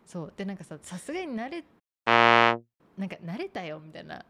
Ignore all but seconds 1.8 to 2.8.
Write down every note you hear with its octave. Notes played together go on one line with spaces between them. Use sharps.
A#2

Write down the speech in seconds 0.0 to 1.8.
そう。でなんかささすがに慣れ